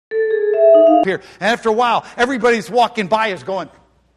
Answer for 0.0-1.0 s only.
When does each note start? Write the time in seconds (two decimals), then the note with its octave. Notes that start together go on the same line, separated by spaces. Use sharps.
0.11 A4
0.31 G#4
0.54 E5
0.74 D#4
0.87 F5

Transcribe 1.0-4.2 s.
here. And after a while, everybody's walking by is going,